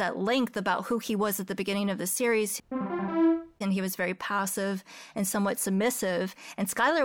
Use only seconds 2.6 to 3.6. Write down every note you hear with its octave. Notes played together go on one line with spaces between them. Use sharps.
C4
G3
F4
G3
E4